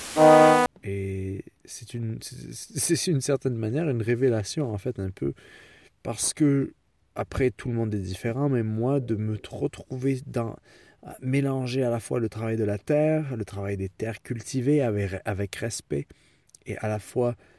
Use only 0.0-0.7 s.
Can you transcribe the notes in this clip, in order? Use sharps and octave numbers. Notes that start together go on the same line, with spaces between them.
D#3 B3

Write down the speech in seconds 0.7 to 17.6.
Et c'est une, c'est une certaine manière une révélation, en fait, un peu. Parce que, après, tout le monde est différent, mais moi, de me retrouver dans mélanger à la fois le travail de la terre, le travail des terres cultivées avec, respect, et à la fois